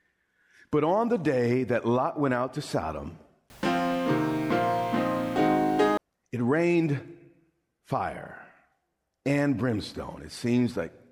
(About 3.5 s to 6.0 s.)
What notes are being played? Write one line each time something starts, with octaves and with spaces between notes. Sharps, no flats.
F3 C4 F4
C3 D#3 A#3
A#2 F3 A#3 F4 C5
A#2 F3 C4 D#4
D#3 G#3 C4 D#4 F#4
G#3 D#4 G#4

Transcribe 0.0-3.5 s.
But on the day that Lot went out to Sodom,